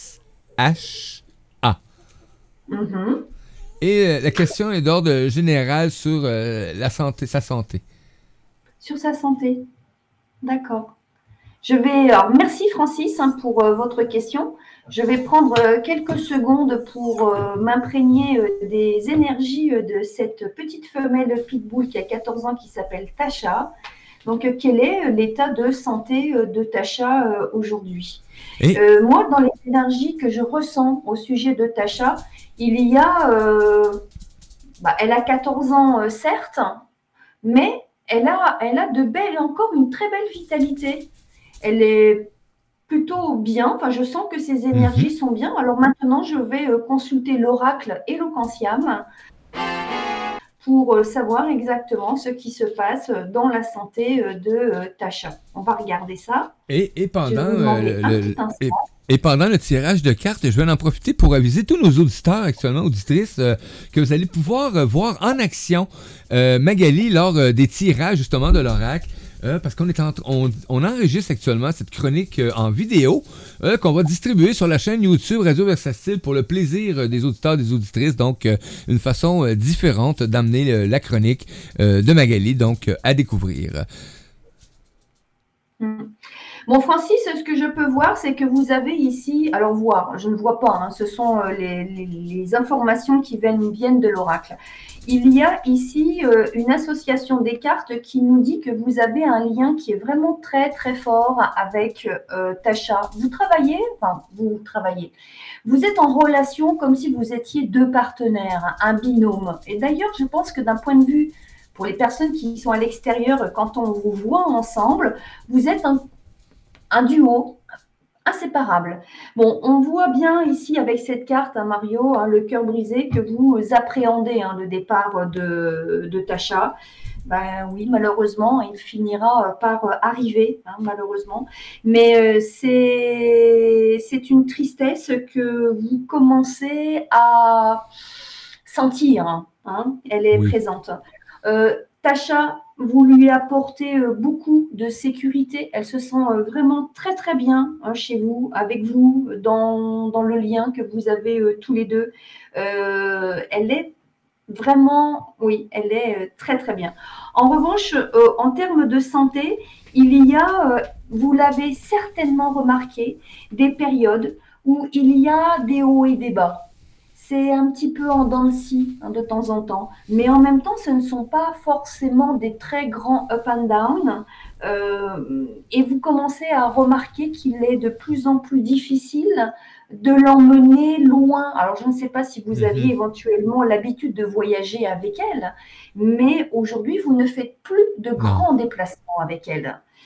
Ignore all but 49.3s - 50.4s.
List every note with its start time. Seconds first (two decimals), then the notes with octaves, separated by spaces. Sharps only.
49.53 F3 C4 F4 G4 A4
49.88 A3 B3 D4 F4 F#4 G#4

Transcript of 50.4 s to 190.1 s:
pour euh, savoir exactement ce qui se passe dans la santé euh, de euh, Tasha. On va regarder ça. Et, pendant, le, et, pendant le tirage de cartes, je vais en profiter pour aviser tous nos auditeurs actuellement, auditrices, que vous allez pouvoir voir en action Magali lors des tirages justement de l'oracle. Euh, parce qu'on est on, enregistre actuellement cette chronique euh, en vidéo euh, qu'on va distribuer sur la chaîne YouTube Radio Versatile pour le plaisir des auditeurs des auditrices. Donc, une façon différente d'amener la chronique de Magali donc à découvrir. Hmm. Bon, Francis, ce que je peux voir, c'est que vous avez ici, alors voir, je ne vois pas, hein, ce sont les, informations qui viennent de l'oracle il y a ici euh, une association des cartes qui nous dit que vous avez un lien qui est vraiment très très fort avec euh, Tasha. Vous travaillez, enfin vous travaillez, vous êtes en relation comme si vous étiez deux partenaires, un binôme. Et d'ailleurs, je pense que d'un point de vue pour les personnes qui sont à l'extérieur, quand on vous voit ensemble, vous êtes un, un duo, inséparables. Bon, on voit bien ici avec cette carte, hein, Mario, hein, le cœur brisé, que vous appréhendez hein, le départ de, de Tasha. Ben oui, malheureusement, il finira par arriver, malheureusement. Mais euh, c'est une tristesse que vous commencez à sentir. elle est présente. Euh, Tasha vous lui apportez euh, beaucoup de sécurité. Elle se sent euh, vraiment très très bien hein, chez vous, avec vous, dans, dans, le lien que vous avez euh, tous les deux. elle est vraiment, oui, elle est très très bien. En revanche, en termes de santé, il y a, vous l'avez certainement remarqué, des périodes où il y a des hauts et des bas c'est un petit peu en dents de scie hein, de temps en temps. Mais en même temps, ce ne sont pas forcément des très grands up and down. Euh, et vous commencez à remarquer qu'il est de plus en plus difficile de l'emmener loin. Alors, je ne sais pas si vous mhm. aviez éventuellement l'habitude de voyager avec elle, mais aujourd'hui, vous ne faites plus de grands déplacements avec elle.